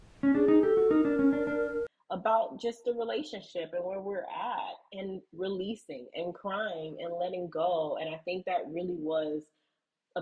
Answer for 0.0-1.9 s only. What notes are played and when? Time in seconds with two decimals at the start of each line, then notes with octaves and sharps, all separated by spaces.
0.23 C#4
0.35 D4 G#4
0.48 D#4
0.63 G4 A4
0.77 F#4
0.91 D#4 A#4
1.05 D4
1.19 C#4
1.33 D4
1.47 D4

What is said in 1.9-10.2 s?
about just the relationship and where we're at, and releasing and crying and letting go. And I think that really was a